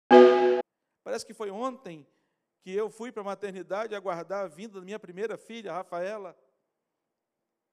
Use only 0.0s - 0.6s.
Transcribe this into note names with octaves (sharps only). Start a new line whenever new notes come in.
B3 F#4 B4 E5